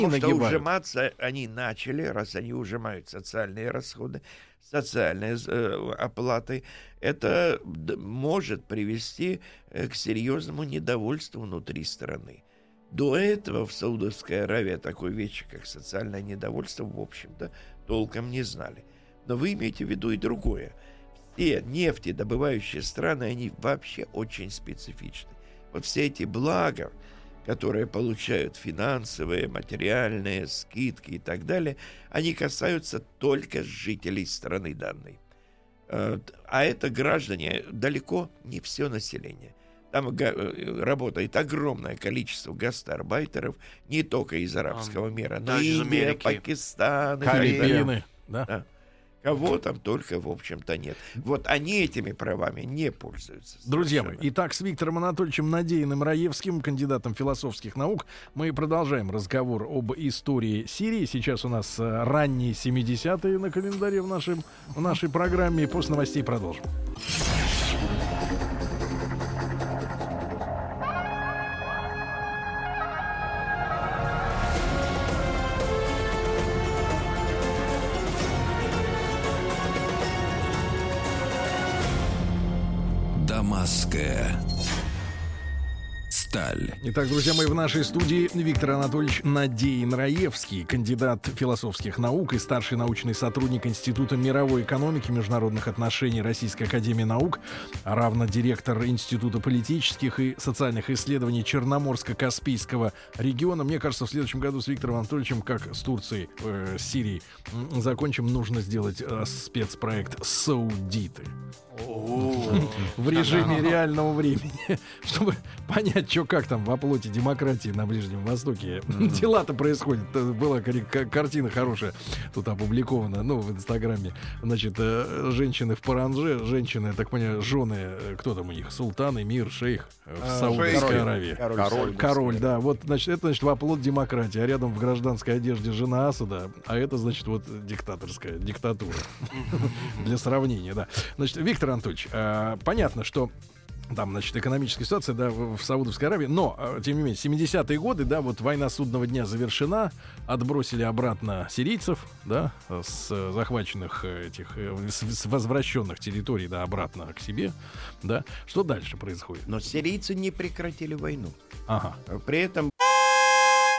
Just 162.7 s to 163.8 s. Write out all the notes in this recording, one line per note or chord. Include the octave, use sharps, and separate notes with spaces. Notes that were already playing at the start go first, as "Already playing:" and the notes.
C5 G#5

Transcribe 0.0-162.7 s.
что нагибают? ужиматься они начали, раз они ужимают социальные расходы, социальные э, оплаты, это может привести э, к серьезному недовольству внутри страны. До этого в Саудовской Аравии такой вещи, как социальное недовольство, в общем-то, толком не знали. Но вы имеете в виду и другое. Все нефтедобывающие страны, они вообще очень специфичны. Вот все эти блага, которые получают финансовые, материальные, скидки и так далее, они касаются только жителей страны данной. Э, А это граждане далеко не все население. Там э, работает огромное количество гастарбайтеров не только из арабского мира, но и из Индия, Америки. Пакистан. Филиппины, да? Да. Кого там только, в общем-то, нет. Вот они этими правами не пользуются. Друзья мои, итак, с Виктором Анатольевичем Надеиным Раевским, кандидатом философских наук, мы продолжаем разговор об истории Сирии. Сейчас у нас э, ранние 70-е на календаре в, нашем, в нашей программе. После новостей продолжим. Сталь. Итак, друзья мои, в нашей студии Виктор Анатольевич Надеин Раевский, кандидат философских наук и старший научный сотрудник Института мировой экономики и международных отношений Российской Академии Наук, а равно директор Института политических и социальных исследований Черноморско-Каспийского региона. Мне кажется, в следующем году с Виктором Анатольевичем, как с Турцией, э, с Сирией, закончим, нужно сделать э, спецпроект «Саудиты» в режиме реального времени, чтобы понять, что как там во плоти демократии на Ближнем Востоке дела-то происходят. Э, Была кар- ка- картина хорошая тут опубликована, ну, в Инстаграме. Значит, э, женщины в Паранже, женщины, так понимаю, жены, э, кто там у них, султан, эмир, шейх в А, Саудовской. Аравии. Король, Король. Король, да. Вот, значит, это, значит, воплот демократии. А рядом в гражданской одежде жена Асада, а это, значит, вот диктаторская диктатура. Для сравнения, да. Значит, Виктор Анатольевич, э, понятно, что там, значит, экономическая ситуация, да, в, в Саудовской Аравии, но, э, тем не менее, 70-е годы, да, вот война судного дня завершена, отбросили обратно сирийцев, да, с захваченных э, этих, э, с, возвращенных территорий, да, обратно к себе, да. Что дальше происходит? Но сирийцы не прекратили войну. Ага. При этом